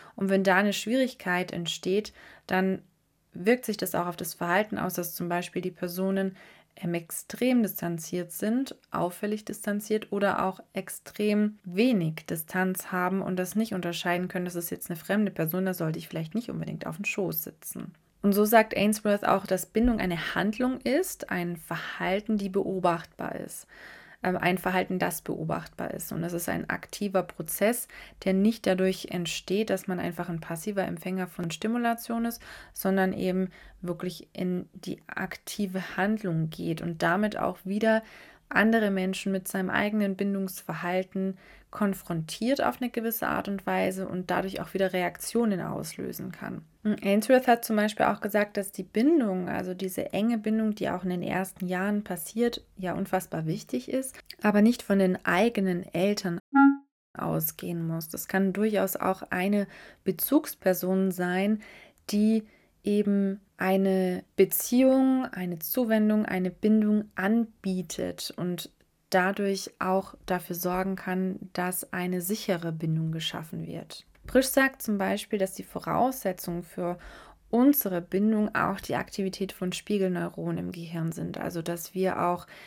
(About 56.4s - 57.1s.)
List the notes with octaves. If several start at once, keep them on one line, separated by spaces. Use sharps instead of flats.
C#4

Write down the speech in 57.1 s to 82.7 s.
ausgehen muss. Das kann durchaus auch eine Bezugsperson sein, die eben eine Beziehung, eine Zuwendung, eine Bindung anbietet und dadurch auch dafür sorgen kann, dass eine sichere Bindung geschaffen wird. Prisch sagt zum Beispiel, dass die Voraussetzungen für unsere Bindung auch die Aktivität von Spiegelneuronen im Gehirn sind. Also dass wir auch